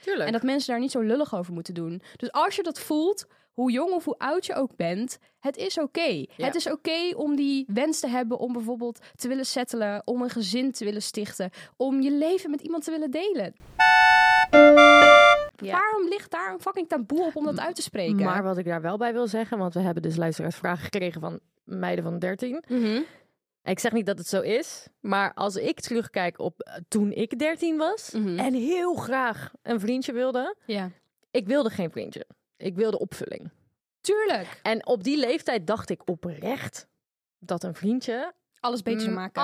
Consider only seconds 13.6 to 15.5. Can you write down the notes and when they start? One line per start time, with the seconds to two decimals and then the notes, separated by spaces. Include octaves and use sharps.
13.79 F#5 A5
14.53 D4 F5
14.77 F5 D6
15.02 D5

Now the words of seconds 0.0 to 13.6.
Tuurlijk. En dat mensen daar niet zo lullig over moeten doen. Dus als je dat voelt, hoe jong of hoe oud je ook bent, het is oké. Ja. Het is oké om die wens te hebben om bijvoorbeeld te willen settelen, om een gezin te willen stichten, om je leven met iemand te willen delen.